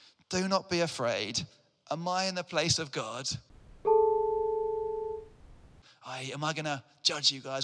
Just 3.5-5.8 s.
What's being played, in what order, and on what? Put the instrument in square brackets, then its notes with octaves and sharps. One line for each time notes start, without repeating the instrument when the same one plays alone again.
[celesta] G#4 A4 A5